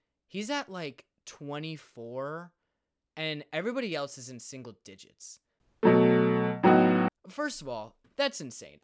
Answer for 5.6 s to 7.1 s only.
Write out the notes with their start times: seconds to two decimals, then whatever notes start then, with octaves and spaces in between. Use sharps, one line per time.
5.83 B2 F#3 A3
6.63 A2 F#3 B3 D#4 F#4